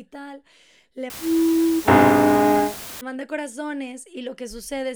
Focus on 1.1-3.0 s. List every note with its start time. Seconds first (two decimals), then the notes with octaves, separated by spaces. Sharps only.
1.21 E4
1.87 B1 G#2 C3 G#3 D4